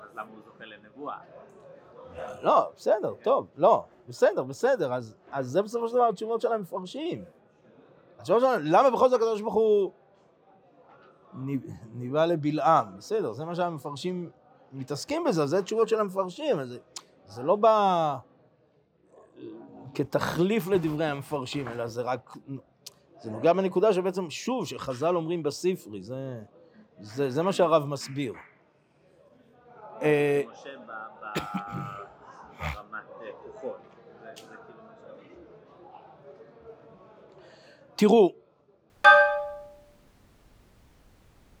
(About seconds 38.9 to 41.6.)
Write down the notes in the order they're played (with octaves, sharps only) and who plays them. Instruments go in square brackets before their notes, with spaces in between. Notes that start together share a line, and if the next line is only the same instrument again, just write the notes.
[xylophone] D5 G#5 D6 D#6 G6